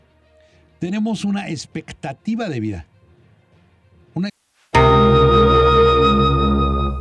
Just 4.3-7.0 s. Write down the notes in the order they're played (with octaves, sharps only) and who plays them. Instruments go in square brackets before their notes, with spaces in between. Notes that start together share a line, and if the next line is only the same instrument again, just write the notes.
[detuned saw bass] C#2 [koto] C3 [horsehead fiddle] A#4 [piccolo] D#6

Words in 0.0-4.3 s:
tenemos una expectativa de vida, una